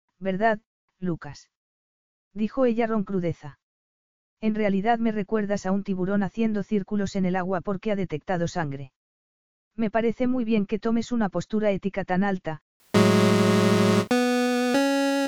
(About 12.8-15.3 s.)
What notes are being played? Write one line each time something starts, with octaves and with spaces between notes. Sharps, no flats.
A2 F#3 G#3
B3
C#4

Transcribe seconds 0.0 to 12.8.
¿verdad, Lucas? Dijo ella con crudeza. En realidad me recuerdas a un tiburón haciendo círculos en el agua porque ha detectado sangre. Me parece muy bien que tomes una postura ética tan alta,